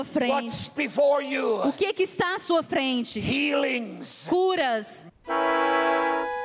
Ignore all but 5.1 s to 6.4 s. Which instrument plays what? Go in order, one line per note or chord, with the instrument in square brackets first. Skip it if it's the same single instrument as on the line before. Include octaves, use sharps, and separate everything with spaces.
[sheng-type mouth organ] C#4 A#4 [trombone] E4 [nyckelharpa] B4 G#5 [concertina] C#5 E5 G5